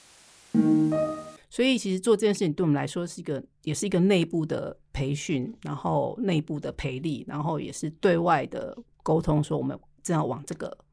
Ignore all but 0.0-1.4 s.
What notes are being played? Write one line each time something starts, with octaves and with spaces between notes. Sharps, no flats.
D#3
D#5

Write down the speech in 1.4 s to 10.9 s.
所以其实做这件事情对我们来说是一个，也是一个内部的培训，然后内部的培力，然后也是对外的沟通，说我们正要往这个